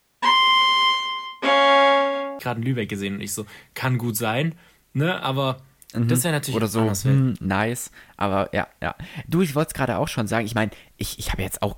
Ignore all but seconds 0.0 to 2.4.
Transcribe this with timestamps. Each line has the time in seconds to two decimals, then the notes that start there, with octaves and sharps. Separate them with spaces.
0.22 C6
1.42 C#4 F5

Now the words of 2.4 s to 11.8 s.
gerade in Lübeck gesehen. Und ich so, kann gut sein, ne, aber das wäre natürlich Mhm. oder so, wild. hm, nice, aber ja, ja. Du, ich wollte es gerade auch schon sagen, ich meine, ich, ich habe jetzt auch